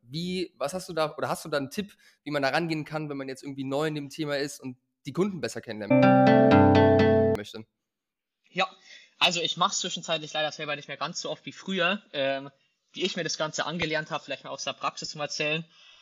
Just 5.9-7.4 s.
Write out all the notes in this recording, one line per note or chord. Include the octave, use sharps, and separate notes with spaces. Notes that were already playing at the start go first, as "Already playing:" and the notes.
Already playing: C3 D4
G3
A3
G2
A3
A3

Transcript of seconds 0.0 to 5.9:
Wie, was hast du da, oder hast du da einen Tipp, wie man da rangehen kann, wenn man jetzt irgendwie neu in dem Thema ist und die Kunden besser kennenlernen